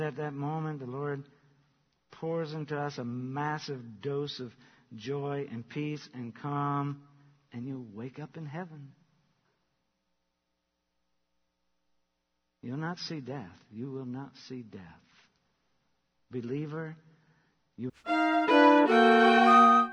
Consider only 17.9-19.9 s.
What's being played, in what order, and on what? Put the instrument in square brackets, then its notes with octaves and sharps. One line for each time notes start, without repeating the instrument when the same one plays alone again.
[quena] D#4 [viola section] F5
[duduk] D4 [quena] E4 [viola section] B4
[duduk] A#3 [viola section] F#4 G5 [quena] A4
[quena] D#6